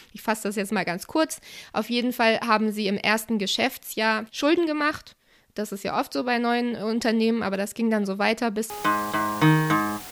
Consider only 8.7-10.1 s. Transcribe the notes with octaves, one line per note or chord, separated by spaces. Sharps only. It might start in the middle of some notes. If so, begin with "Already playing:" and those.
Already playing: G#4
G#2
G#2
D#3
G#2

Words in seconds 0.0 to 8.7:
Ich fasse das jetzt mal ganz kurz. Auf jeden Fall haben sie im ersten Geschäftsjahr Schulden gemacht. Das ist ja oft so bei neuen Unternehmen, aber das ging dann so weiter bis